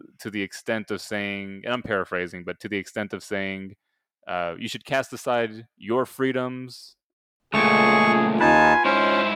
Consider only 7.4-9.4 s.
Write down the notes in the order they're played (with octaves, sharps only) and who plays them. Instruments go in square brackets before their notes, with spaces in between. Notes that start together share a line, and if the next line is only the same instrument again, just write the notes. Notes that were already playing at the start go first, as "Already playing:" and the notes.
[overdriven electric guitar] C#2 A#2 [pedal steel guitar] A3 [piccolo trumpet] G#4 [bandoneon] C#6
[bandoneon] D#2 D#4 A5 [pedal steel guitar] F4 B4 [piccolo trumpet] G#5
[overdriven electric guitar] G#2 E4 [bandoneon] C#4 [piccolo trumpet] C5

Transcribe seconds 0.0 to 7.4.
to the extent of saying, and I'm paraphrasing, but to the extent of saying, uh, you should cast aside your freedoms